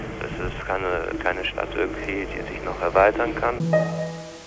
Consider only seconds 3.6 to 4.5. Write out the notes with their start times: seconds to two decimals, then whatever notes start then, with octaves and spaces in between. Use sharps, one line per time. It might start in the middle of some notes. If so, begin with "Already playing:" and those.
Already playing: E3
3.73 D#5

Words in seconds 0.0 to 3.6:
Keine, keine Stadt irgendwie, die sich noch erweitern kann.